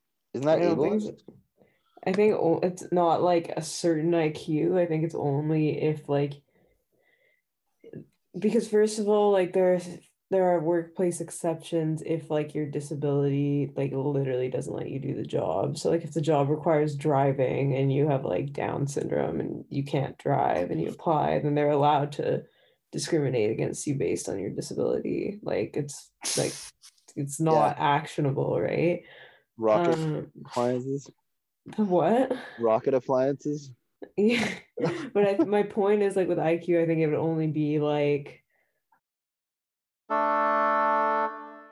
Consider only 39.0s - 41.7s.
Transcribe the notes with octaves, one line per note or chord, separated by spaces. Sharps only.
A3 D4 A4